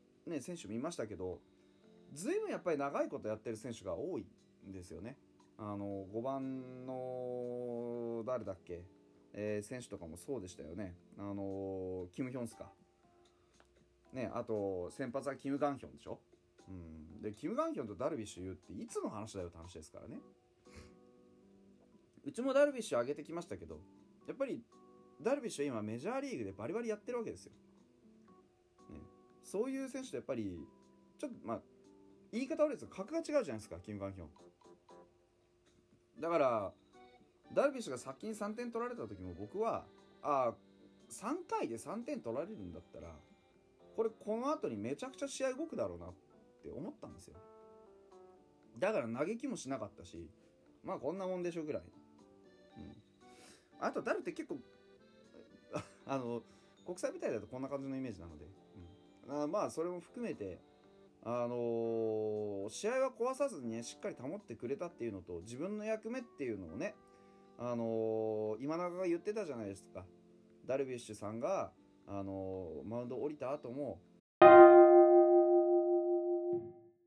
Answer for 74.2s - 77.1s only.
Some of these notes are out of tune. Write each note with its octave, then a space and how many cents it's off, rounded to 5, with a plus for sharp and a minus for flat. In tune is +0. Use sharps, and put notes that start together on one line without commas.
F4 +0 D#5 +0 G5 -25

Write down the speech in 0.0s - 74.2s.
ね、選手見ましたけどずいぶんやっぱり長いことやってる選手が多いんですよね。あの5番の誰だっけ、えー選手とかもそうでしたよね。あのキム・ヒョンスか。ね、あと先発はキム・ガンヒョンでしょ？うん、でキム・ガンヒョンとダルビッシュ有っていつの話だよって話ですからね。うちもダルビッシュ上げてきましたけどやっぱりダルビッシュは今メジャーリーグでバリバリやってるわけですよ。ね、そういう選手とやっぱりちょっとまあ言い方悪いですけど格が違うじゃないですかキム・ガンヒョンだから ダルビッシュが先に3点取られた時も僕は あ 3回で3点取られるんだったら これこの後にめちゃくちゃ試合動くだろうなって思ったんですよ。だから嘆きもしなかったしまあこんなもんでしょぐらい、うん、あとダルって結構あの国際舞台だとこんな感じのイメージなので、うん、あまあそれも含めてあのー、試合は壊さずにねしっかり保ってくれたっていうのと自分の役目っていうのをねあの、今永が言ってたじゃないですか。ダルビッシュさんが、あの、マウンド降りた後も